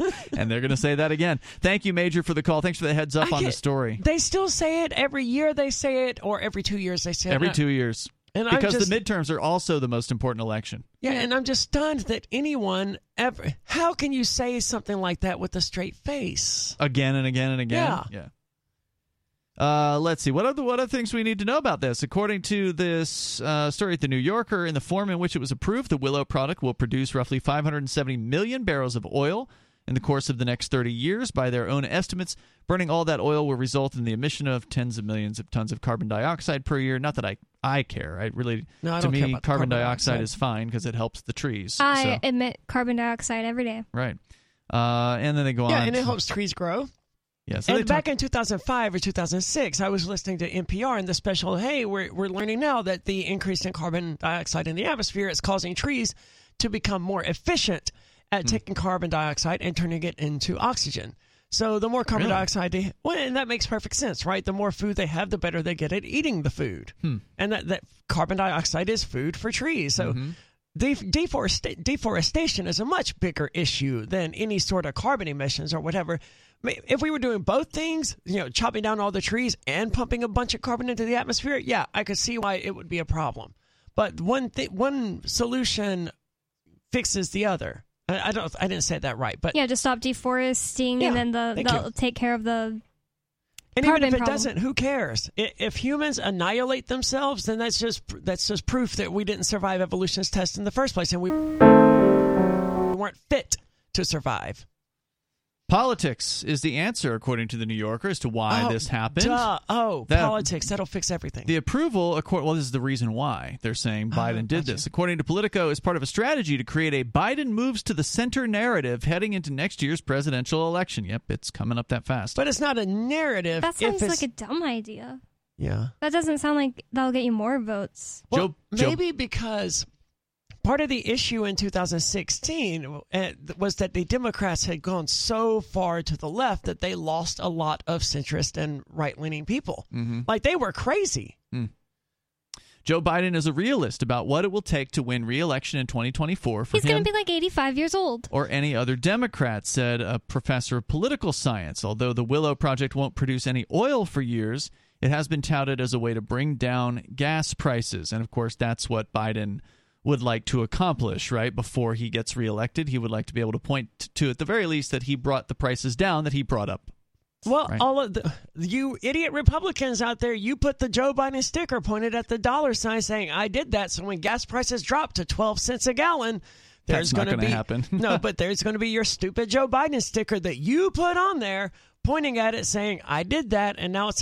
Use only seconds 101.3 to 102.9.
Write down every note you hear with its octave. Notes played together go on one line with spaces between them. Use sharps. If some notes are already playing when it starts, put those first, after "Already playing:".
Already playing: D#4
D#3 A3 C4
G3
F#3
F#4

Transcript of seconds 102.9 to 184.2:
weren't fit to survive. Politics is the answer, according to the New Yorker, as to why Oh, this happened. Duh. Oh, That- politics. That'll fix everything. The approval, acco- well, this is the reason why they're saying oh, Biden did this. According to Politico, is part of a strategy to create a Biden moves to the center narrative heading into next year's presidential election. Yep, it's coming up that fast. but it's not a narrative. That if sounds it's, like a dumb idea. yeah. That doesn't sound like that'll get you more votes. Well, Joe- Joe- maybe because part of the issue in 2016 uh, was that the Democrats had gone so far to the left that they lost a lot of centrist and right leaning people. Mm-hmm. Like they were crazy. Joe Biden is a realist about what it will take to win re-election in 2024 for He's going to be like 85 years old. or any other Democrat, said a professor of political science. Although the Willow Project won't produce any oil for years, it has been touted as a way to bring down gas prices. And of course, that's what Biden would like to accomplish, right? Before he gets reelected, he would like to be able to point to, at the very least, that he brought the prices down that he brought up. Well, Right. all of the you idiot Republicans out there, you put the Joe Biden sticker pointed at the dollar sign saying, "I did that." So when gas prices drop to twelve cents a gallon, there's That's not going to be happen. no, but there's going to be your stupid Joe Biden sticker that you put on there, pointing at it saying, "I did that," and now it's